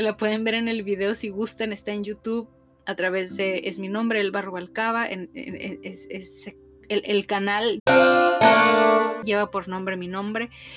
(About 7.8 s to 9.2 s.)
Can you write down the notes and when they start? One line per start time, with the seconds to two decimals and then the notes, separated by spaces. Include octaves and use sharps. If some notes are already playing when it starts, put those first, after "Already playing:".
7.87 C4 D4 F4
8.41 A3 A#3 D4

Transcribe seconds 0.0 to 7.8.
la pueden ver en el video si gustan, está en YouTube a través de, es mi nombre, El Barro es, el, canal